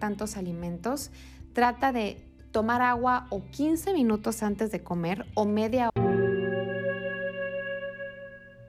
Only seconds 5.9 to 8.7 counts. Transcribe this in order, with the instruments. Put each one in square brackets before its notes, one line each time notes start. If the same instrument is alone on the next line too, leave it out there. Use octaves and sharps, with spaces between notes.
[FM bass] A#2 [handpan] F#3 G4 [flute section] C#5